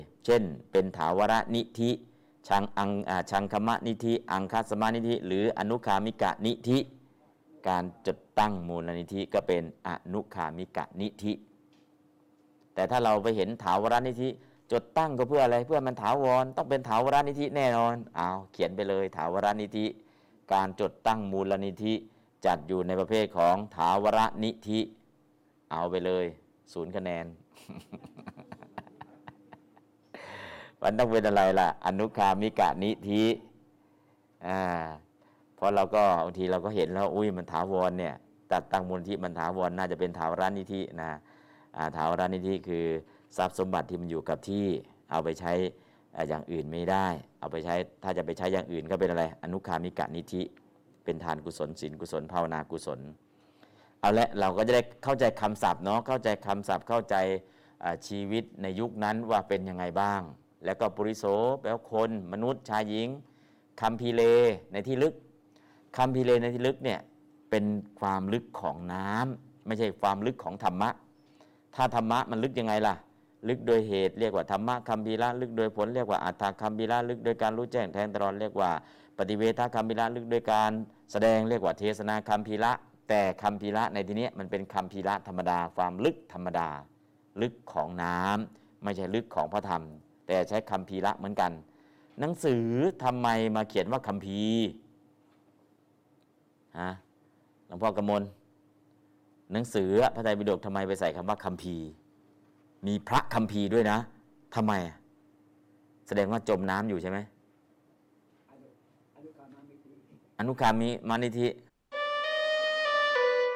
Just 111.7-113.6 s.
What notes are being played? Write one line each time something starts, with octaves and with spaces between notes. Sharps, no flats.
D5
D#5
D5
B4